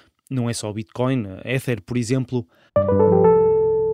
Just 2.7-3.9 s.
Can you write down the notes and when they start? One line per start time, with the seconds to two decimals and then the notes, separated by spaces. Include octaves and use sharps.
2.76 G2 D5
2.89 B4
2.92 G2
3.00 A4
3.07 F3 G4
3.24 C2 A4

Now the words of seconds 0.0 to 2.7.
Não é só o Bitcoin, Ether, por exemplo.